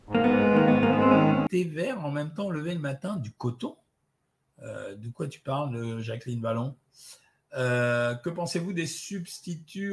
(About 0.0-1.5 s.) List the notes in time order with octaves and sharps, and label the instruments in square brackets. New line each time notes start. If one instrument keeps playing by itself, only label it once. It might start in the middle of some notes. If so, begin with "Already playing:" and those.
[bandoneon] G#2
[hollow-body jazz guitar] A#3
[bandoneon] G#2 [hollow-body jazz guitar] B3
[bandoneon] G#3
[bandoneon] D#3 [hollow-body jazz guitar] A#3
[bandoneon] G#2 [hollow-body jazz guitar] B3
[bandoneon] G#2 [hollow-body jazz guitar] A#3
[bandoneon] G#3 [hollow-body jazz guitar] B3
[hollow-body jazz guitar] C4
[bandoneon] D#3 [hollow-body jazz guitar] C#4